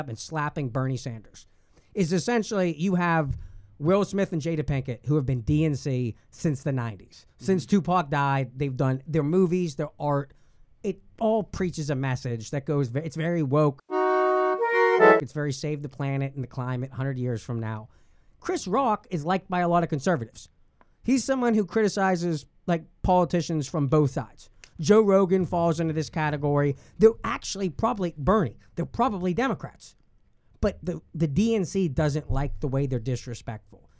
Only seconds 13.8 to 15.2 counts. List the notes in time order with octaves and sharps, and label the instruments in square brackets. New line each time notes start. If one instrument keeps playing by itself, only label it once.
[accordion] D#4 F#4
[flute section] A#4
[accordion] F#4 C6
[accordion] E3 F#3 G#3 [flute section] A4 E5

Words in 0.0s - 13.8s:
up and slapping Bernie Sanders. Is essentially you have Will Smith and Jada Pinkett who have been DNC since the 90s. Since mm-hmm. Tupac died, they've done their movies, their art. All preaches a message that goes. It's very woke.